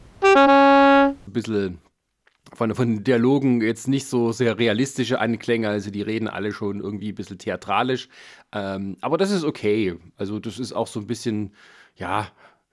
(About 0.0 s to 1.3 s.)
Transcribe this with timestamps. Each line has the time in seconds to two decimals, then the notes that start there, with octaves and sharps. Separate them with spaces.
0.24 G4
0.35 C#4
0.47 C#4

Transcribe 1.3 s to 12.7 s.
ein bisschen von, von den Dialogen jetzt nicht so sehr realistische Anklänge, also die reden alle schon irgendwie ein bisschen theatralisch, ähm, aber das ist okay, also das ist auch so ein bisschen, ja,